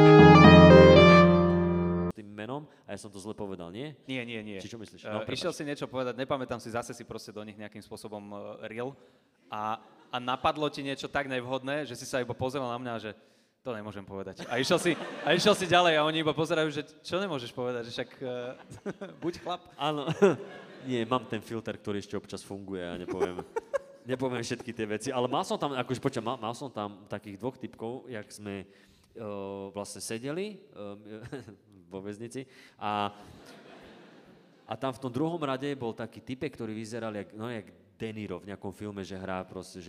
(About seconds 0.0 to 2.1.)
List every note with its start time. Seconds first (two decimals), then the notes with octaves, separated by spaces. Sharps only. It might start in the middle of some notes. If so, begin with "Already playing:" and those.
Already playing: D#3 G#4
0.19 F2
0.35 D5
0.44 F2 D#5
0.70 G3 C5
0.96 F3 D5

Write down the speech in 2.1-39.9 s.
tým menom a ja som to zle povedal, nie? Nie, nie, nie. Či čo myslíš? No, No, išiel prepáč. si niečo povedať, nepamätám si, zase si proste do nich nejakým spôsobom uh, ril a, a napadlo ti niečo tak nevhodné, že si sa iba pozeral na mňa, že to nemôžem povedať. A išiel si, a išiel si ďalej a oni iba pozerajú, že čo nemôžeš povedať, že však uh, buď chlap. Áno. Nie, mám ten filter, ktorý ešte občas funguje a nepoviem, nepoviem všetky tie veci. Ale mal som tam, akože počuť, mal, mal som tam takých dvoch typkov, jak sme uh, vlastne sedeli um, vo väznici a, a tam v tom druhom rade bol taký typek, ktorý vyzeral jak, no, jak De Niro v nejakom filme, že hrá proste, že